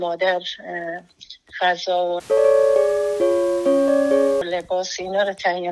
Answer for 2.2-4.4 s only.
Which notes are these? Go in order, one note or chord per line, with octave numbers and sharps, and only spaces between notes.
A4 C#5
D5
C#5
G#4 D5
F4 C#5
C#4 C#5
D5
G#4 C#5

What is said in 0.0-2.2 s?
مادر غذا و